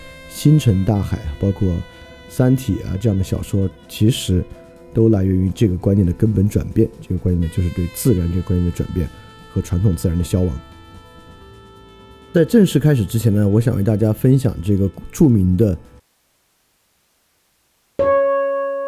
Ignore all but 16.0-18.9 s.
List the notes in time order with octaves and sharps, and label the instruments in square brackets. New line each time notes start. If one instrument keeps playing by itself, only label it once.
[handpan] C#5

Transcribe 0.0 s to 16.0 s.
星辰大海》，包括《三体》啊这样的小说，其实都来源于这个观念的根本转变。这个观念呢，就是对自然这个观念的转变和传统自然的消亡。在正式开始之前呢，我想为大家分享这个著名的。